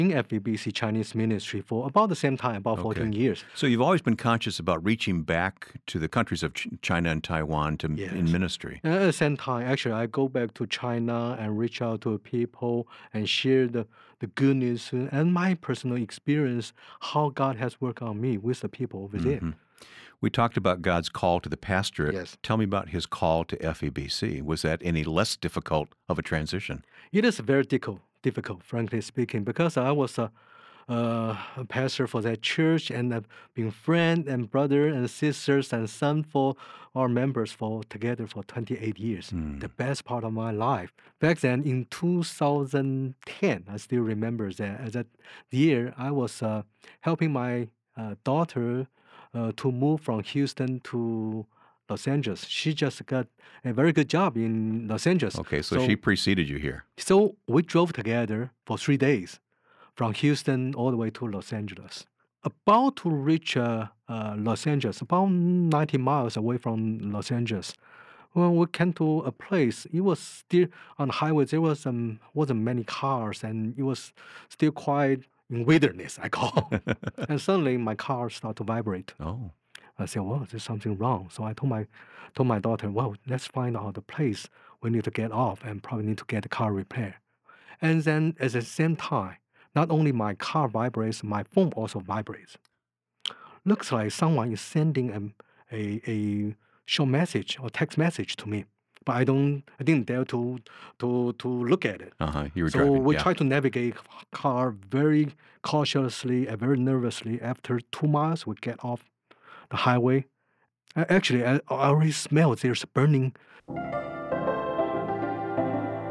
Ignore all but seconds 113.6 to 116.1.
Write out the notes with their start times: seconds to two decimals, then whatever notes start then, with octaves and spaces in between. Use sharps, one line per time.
113.68 D2 C3 E3 G3
113.76 F5
113.84 E5
113.92 D5 F5
114.31 D2 C3 E3 G3 C5 E5
114.47 A4 C5
114.78 E4 G4
114.94 A2 E3 G3 F4
115.08 G4
115.22 D4 F4
115.57 A2 E3 G3 C4 E4
115.74 D4